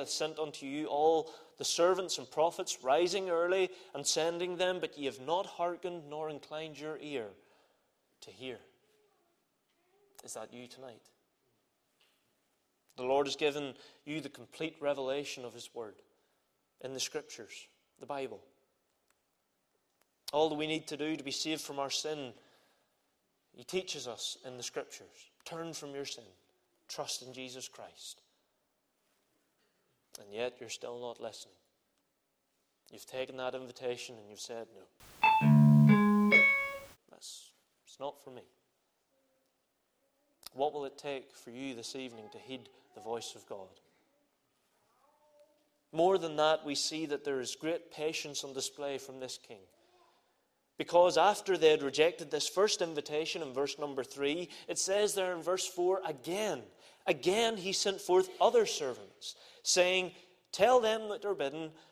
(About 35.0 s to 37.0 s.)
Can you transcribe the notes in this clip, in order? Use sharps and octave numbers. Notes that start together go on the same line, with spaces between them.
A5
D2
G#3
C#5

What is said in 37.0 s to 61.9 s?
that's it's not for me. What will it take for you this evening to heed the voice of God? More than that, we see that there is great patience on display from this king. Because after they had rejected this first invitation in verse number 3, it says there in verse 4 again, again he sent forth other servants, saying, Tell them that are bidden,